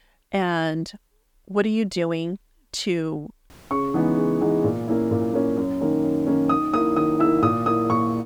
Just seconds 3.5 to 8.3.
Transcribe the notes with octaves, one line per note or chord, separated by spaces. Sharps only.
C#3 C#6
E3 G#3 B3 D#4
C#3
E3 G#3 B3 D#4
A#2
A#3 C#4 E4
A#2
A#3 C#4 E4
F#2
D#3 A#3 C#4
F#2
D#3 A#3 C#4
D#3 D#6
A#3 E4 D#6
D#3 D#6
A#3 E4 E6
A#2 D#6
A#3 E4 D#6
A#2 C#6